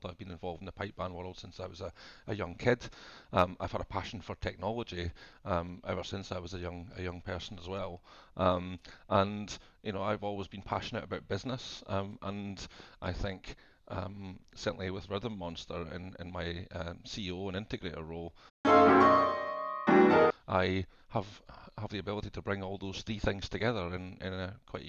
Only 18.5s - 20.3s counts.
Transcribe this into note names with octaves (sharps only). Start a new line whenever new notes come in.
C#4 D#4 A4 F5 C6
B1 F#2 G4 F#5 E6
D5 D#5 C6 C#6
E3 G3 B3 D4 F#4
G#4 A#4 D#5 F#5 A5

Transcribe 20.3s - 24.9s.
I have have the ability to bring all those three things together in, in a quite a